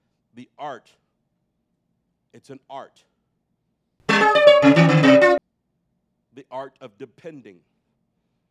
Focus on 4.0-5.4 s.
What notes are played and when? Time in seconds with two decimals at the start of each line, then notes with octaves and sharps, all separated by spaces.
4.09 G3
4.21 G#4
4.35 D5
4.47 C#5
4.62 C3
4.76 D#3
4.89 D3
5.03 B2
5.21 F4